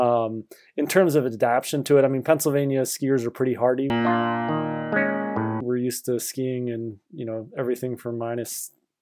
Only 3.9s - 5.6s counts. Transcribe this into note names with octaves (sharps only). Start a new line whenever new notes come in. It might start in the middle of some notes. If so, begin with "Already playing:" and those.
Already playing: A#2
D4 F4
D#3
G#3 C#4
A2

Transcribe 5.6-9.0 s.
We're used to skiing and you know everything from minus